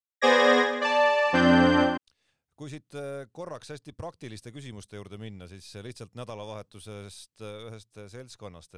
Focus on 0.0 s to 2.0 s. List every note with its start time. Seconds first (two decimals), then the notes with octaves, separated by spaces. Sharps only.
0.21 B3 G#4 C5 D5 G#6 A#6
0.81 D5 A5
1.33 F2 C4 D4 G6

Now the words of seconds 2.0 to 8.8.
kui siit äh, korraks hästi praktiliste küsimuste juurde minna, siis lihtsalt nädalavahetusest äh, ühest seltskonnast,